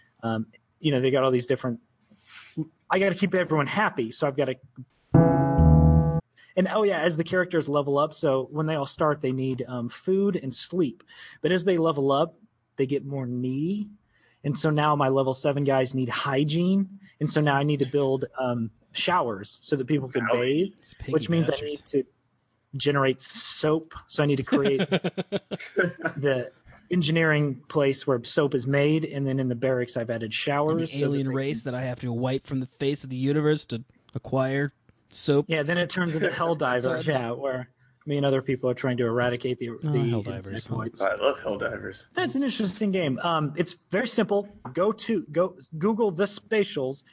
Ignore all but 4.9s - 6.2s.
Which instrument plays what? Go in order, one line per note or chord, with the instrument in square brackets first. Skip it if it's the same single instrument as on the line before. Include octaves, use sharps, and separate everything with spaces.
[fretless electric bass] C#3 [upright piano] E3
[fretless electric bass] D#2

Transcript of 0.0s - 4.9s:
um, you know they got all these different i got to keep everyone happy so i've got to